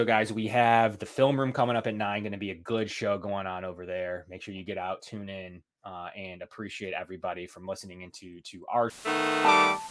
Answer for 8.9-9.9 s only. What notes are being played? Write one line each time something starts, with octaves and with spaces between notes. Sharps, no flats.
D#3 A3 B3
G3 G4 A5 D6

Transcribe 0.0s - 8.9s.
guys, we have the film room coming up at nine. Going to be a good show going on over there. Make sure you get out, tune in, uh, and appreciate everybody from listening into to our